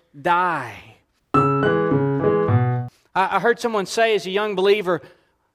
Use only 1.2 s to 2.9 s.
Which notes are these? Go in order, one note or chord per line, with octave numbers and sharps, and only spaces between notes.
C#3 E6
E3 G#3 F#6
C#3
E3 G#3
B2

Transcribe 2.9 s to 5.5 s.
I, heard someone say as a young believer,